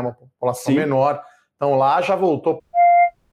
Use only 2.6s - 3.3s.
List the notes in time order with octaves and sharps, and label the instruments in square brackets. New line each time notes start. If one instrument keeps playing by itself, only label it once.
[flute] F5